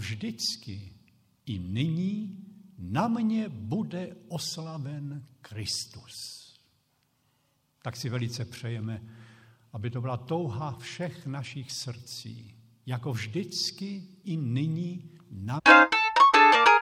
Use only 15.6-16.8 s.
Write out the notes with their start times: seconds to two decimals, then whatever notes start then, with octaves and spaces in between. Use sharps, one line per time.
15.66 C#4 D#4 C5 F5
15.92 A4
16.16 A#5 C#6
16.34 D4 G#4 A4 A5
16.52 A#3 D5 A5
16.66 G#4 A#4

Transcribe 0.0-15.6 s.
vždycky i nyní na mě bude oslaven Kristus. Tak si velice přejeme, aby to byla touha všech našich srdcí. Jako vždycky i nyní na